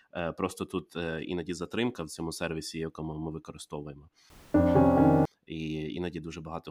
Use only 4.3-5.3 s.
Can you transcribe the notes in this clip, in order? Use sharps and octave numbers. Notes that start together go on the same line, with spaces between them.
F2 D4
C3 C#4
D#3 C#4